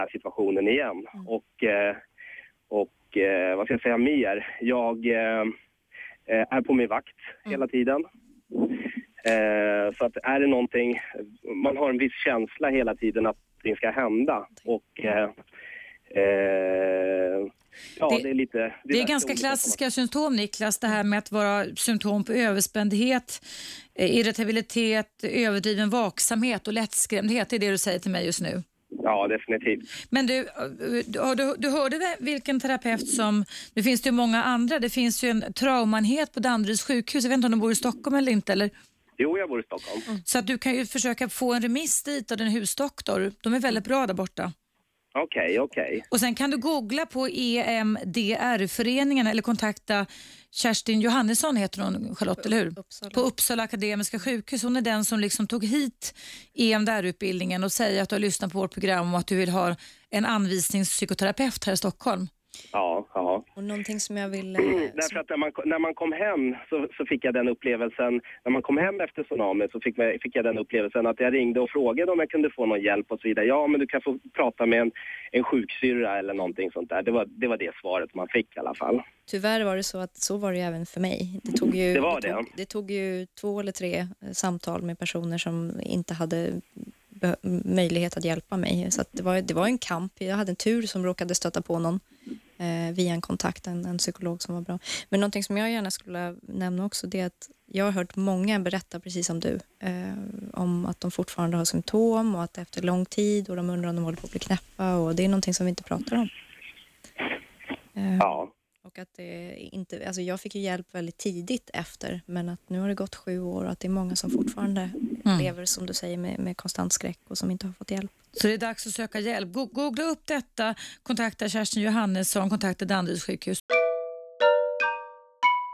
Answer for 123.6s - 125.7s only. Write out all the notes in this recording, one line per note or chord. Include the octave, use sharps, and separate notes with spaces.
B4 E5 D6 D7
B4 D5 A#5 F6
A#5 D6 G6 D#7
B5 C#7 F#7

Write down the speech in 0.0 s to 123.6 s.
här situationen igen. Mm. Och, eh, och eh, vad ska jag säga mer? Jag eh, är på min vakt mm. hela tiden. Eh, så att är det någonting, man har en viss känsla hela tiden att det ska hända och eh, eh, Ja, det, det, är lite... Det, det är ganska klassiska symptom Niklas, det här med att vara symptom på överspändhet, eh, irritabilitet, överdriven vaksamhet och lättskrämdhet. Det är det du säger till mig just nu. Ja, definitivt. Men du, du, du hörde vilken terapeut som, nu finns det ju många andra, det finns ju en traumaenhet på Danderyds sjukhus, jag vet inte om de bor i Stockholm eller inte, eller? Jo, jag bor i Stockholm. Mm. Så att du kan ju försöka få en remiss dit av din husdoktor. De är väldigt bra där borta. Okej, okay, okej. Okay. Och sen kan du googla på EMDR-föreningen eller kontakta Kerstin Johannesson heter hon, Charlotte, eller hur? Uppsala. På Uppsala Akademiska sjukhus. Hon är den som liksom tog hit EMDR-utbildningen och säger att du har lyssnat på vårt program och att du vill ha en anvisningspsykoterapeut här i Stockholm. Ja, ja. Och någonting som jag vill... Därför att när man, när man kom hem så, så fick jag den upplevelsen, när man kom hem efter tsunamin så fick, fick jag den upplevelsen att jag ringde och frågade om jag kunde få någon hjälp och så vidare. Ja, men du kan få prata med en, en sjuksyrra eller någonting sånt där. Det var, det var det svaret man fick i alla fall. Tyvärr var det så att så var det även för mig. Det tog ju, det var det. Det tog, det tog ju två eller tre eh, samtal med personer som inte hade möjlighet att hjälpa mig. Så det, var, det var en kamp. Jag hade en tur som råkade stöta på någon eh, via en kontakt, en, en psykolog som var bra. Men någonting som jag gärna skulle nämna också det är att jag har hört många berätta, precis som du, eh, om att de fortfarande har symptom och att efter lång tid och de undrar om de håller på att bli knäppa och det är någonting som vi inte pratar om. Eh, ja. Och att det inte, alltså jag fick ju hjälp väldigt tidigt efter, men att nu har det gått sju år och att det är många som fortfarande mm. lever, som du säger, med, med konstant skräck och som inte har fått hjälp. Så det är dags att söka hjälp. Googla upp detta, kontakta Kerstin Johannesson, kontakta Danderyds sjukhus,